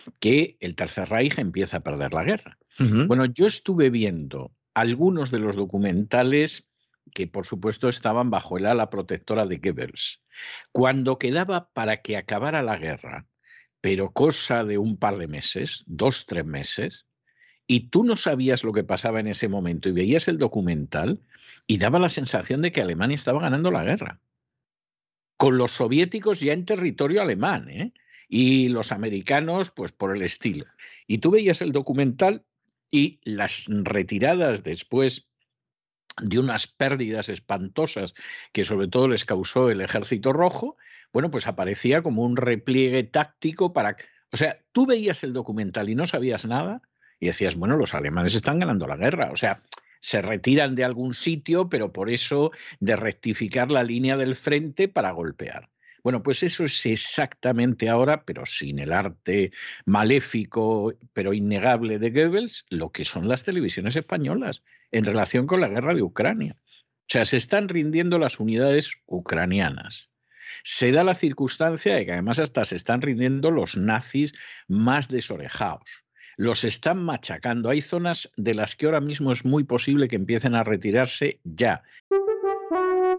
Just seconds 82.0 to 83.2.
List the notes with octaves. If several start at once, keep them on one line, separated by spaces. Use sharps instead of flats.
G4
A4
G4
E4
F#4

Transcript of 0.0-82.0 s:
que el Tercer Reich empieza a perder la guerra. Bueno, yo estuve viendo algunos de los documentales que por supuesto estaban bajo el ala protectora de Goebbels. Cuando quedaba para que acabara la guerra, pero cosa de un par de meses, dos, tres meses, y tú no sabías lo que pasaba en ese momento y veías el documental y daba la sensación de que Alemania estaba ganando la guerra. Con los soviéticos ya en territorio alemán, ¿eh? y los americanos, pues por el estilo. Y tú veías el documental y las retiradas después de unas pérdidas espantosas que sobre todo les causó el ejército rojo, bueno, pues aparecía como un repliegue táctico para... O sea, tú veías el documental y no sabías nada y decías, bueno, los alemanes están ganando la guerra, o sea, se retiran de algún sitio, pero por eso de rectificar la línea del frente para golpear. Bueno, pues eso es exactamente ahora, pero sin el arte maléfico, pero innegable de Goebbels, lo que son las televisiones españolas en relación con la guerra de Ucrania. O sea, se están rindiendo las unidades ucranianas. Se da la circunstancia de que además hasta se están rindiendo los nazis más desorejados. Los están machacando. Hay zonas de las que ahora mismo es muy posible que empiecen a retirarse ya